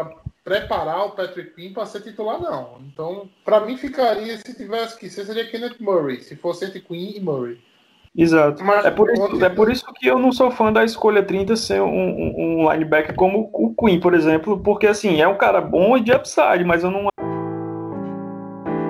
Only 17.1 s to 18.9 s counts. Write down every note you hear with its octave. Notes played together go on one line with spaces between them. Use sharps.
A2 E3 A3 E4 G4
E3 G3 C#4
E3 A3 D4 G4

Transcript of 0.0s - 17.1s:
preparar o Patrick Quinn para ser titular, não. Então, para mim, ficaria, se tivesse que ser, seria Kenneth Murray, se fosse entre Quinn e Murray. Exato. Mas- é, por isso, é por isso que eu não sou fã da escolha 30 ser um, um, um linebacker como o Queen, por exemplo, porque assim, é um cara bom e de upside, mas eu não